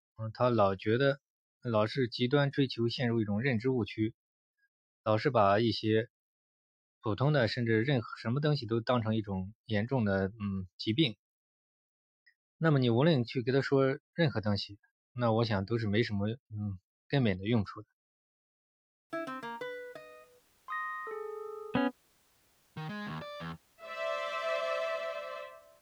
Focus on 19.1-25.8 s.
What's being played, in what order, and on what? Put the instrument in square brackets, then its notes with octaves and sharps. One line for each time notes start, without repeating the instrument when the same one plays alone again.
[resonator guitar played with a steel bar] E4
C4
A#3
B4
D#5
[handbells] C6 D#6 A#6
G#4 A4
[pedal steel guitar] B3 C#4
[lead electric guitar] D#3
G#3
D#2
D5
E2
[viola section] C5 D5 E5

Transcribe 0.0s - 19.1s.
嗯，他老觉得老是极端追求，陷入一种认知误区，老是把一些普通的甚至任何什么东西都当成一种严重的嗯疾病，那么你无论去给他说任何东西，那我想都是没什么嗯根本的用处的，